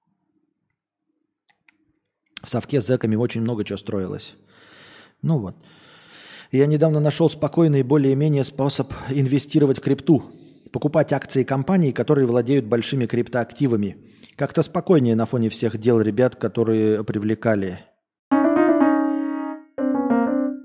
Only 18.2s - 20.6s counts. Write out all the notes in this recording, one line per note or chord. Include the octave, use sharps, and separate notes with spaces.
C#4 D#4
D4 E4
D#4 F4
D4 E4
C#4 D#4
C4 D4
B3 C#4
A#3 C4
C4 D4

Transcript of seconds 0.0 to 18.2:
В совке с зэками очень много чего строилось. Ну вот. Я недавно нашел спокойный и более-менее способ инвестировать в крипту. Покупать акции компаний, которые владеют большими криптоактивами. Как-то спокойнее на фоне всех дел ребят, которые привлекали,